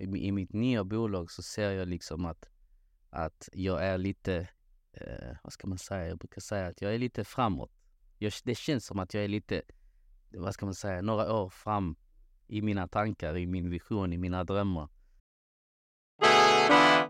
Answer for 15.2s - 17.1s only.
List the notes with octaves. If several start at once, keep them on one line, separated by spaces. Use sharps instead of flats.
B2 D3 A3 G#4
D3 E3 B3 D4 E4 F4